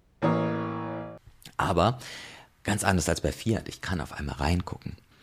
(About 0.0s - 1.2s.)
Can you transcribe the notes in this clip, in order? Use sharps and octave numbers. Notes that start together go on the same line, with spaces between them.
A1 E3 A#3 C#5 D#6